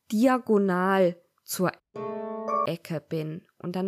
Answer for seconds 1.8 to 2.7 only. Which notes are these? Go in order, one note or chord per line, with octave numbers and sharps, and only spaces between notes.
G#3 A3
D5 C#6 D6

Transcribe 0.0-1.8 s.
diagonal zur